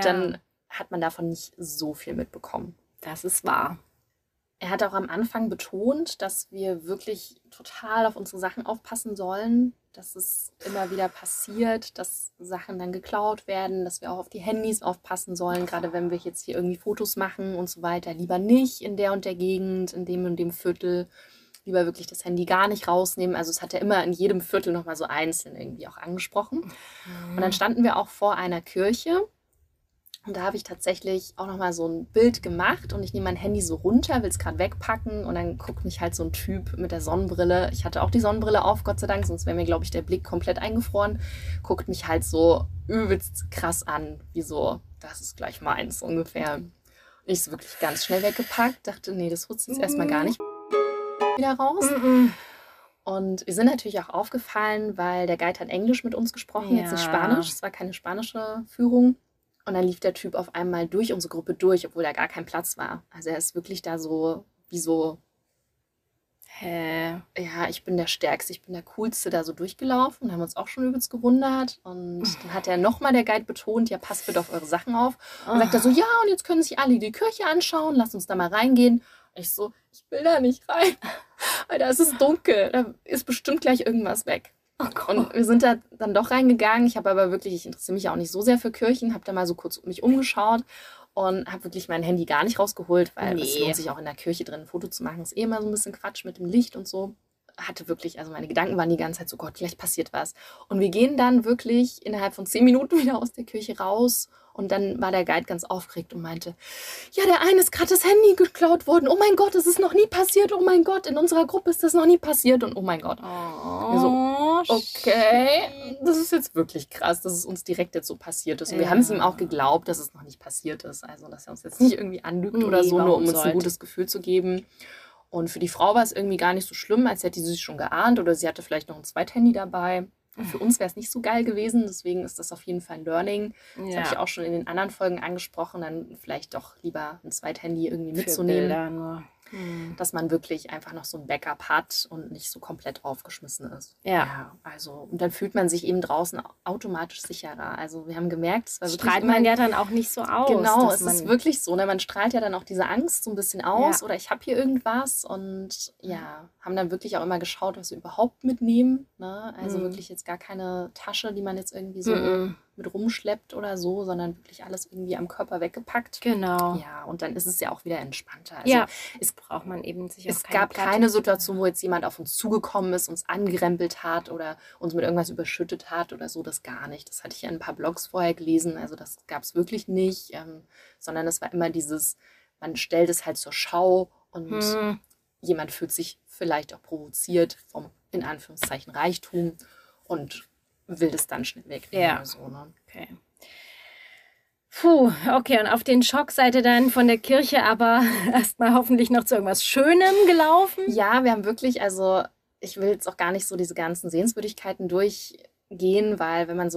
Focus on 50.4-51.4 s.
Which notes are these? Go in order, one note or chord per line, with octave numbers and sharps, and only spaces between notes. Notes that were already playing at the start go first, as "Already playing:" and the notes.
Already playing: E4 G#4
E4 G#4 C#5
G#4 D5 G#5 B5